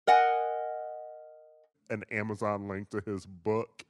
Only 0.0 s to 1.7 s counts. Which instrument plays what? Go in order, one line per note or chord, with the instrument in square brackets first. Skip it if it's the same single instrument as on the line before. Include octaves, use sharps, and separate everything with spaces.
[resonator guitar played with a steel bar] A#4 D#5 F#5 G#5